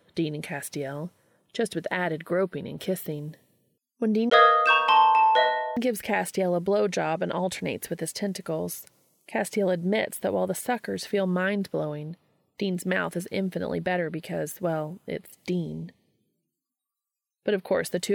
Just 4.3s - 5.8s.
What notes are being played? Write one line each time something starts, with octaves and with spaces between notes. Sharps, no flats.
A#4 B4 D#5 F5 D#6 G#6
A#5 C#6 G6 E7
A5 C6
A5
B4 D#5 E5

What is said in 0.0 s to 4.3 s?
Dean and Castiel, just with added groping and kissing. When Dean